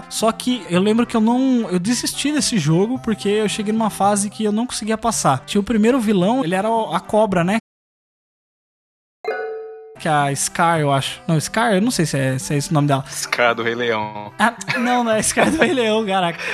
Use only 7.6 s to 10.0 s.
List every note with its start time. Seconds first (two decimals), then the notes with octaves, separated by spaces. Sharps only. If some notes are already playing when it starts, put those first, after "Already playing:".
9.25 F#5
9.28 A4
9.31 C5